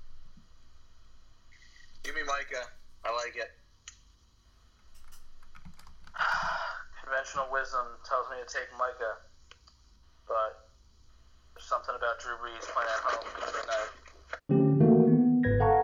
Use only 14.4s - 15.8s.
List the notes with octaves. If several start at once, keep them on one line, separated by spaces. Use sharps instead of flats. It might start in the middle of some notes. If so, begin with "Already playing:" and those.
D3 F3 A3 C4 C#4 G4
D#3 E3 A3 A#3 F#4
B3
G1 G#2 B4 G#6 A#6
A4 F5 F#5 A5 A#5 C#6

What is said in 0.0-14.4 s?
Give me Micah. I like it. Conventional wisdom tells me to take Micah, but there's something about Drew Brees playing at home Monday night.